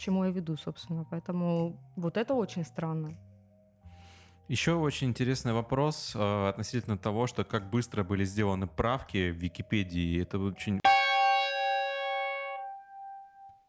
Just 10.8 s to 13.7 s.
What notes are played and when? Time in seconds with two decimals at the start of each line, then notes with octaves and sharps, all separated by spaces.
10.85 C#5 G5